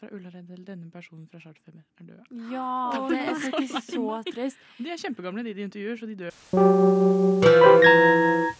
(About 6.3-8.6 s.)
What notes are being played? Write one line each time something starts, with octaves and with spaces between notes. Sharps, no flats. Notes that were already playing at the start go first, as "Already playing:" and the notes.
F#3 G4
E3 F3
G4 C5 B5
A#5 G#6 A#6